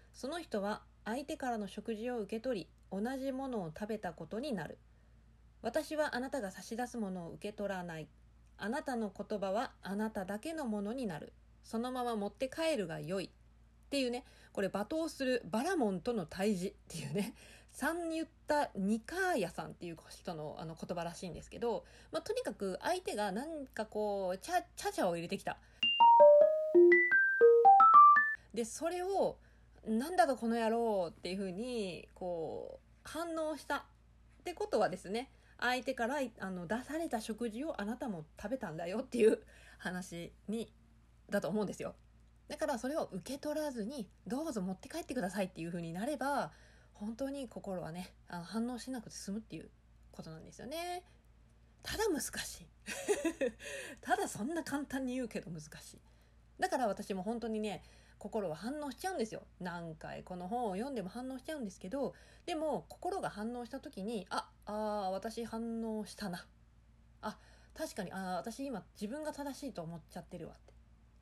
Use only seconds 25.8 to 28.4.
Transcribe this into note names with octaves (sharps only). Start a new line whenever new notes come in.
F7
A#5
D5
D#5
F4
B6
G6
A#4
G5
E6
D6
A6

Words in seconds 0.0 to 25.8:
その人は相手からの食事を受け取り同じものを食べたことになる。私はあなたが差し出すものを受け取らない。あなたの言葉はあなただけのものになる。そのまま持って帰るがよい。っていうねこれ罵倒するバラモンとの対峙っていうね三言ったニカーヤさんっていう人のあの言葉らしいんですけど、まあ、とにかく相手が何かこうチャチャチャを入れてきた。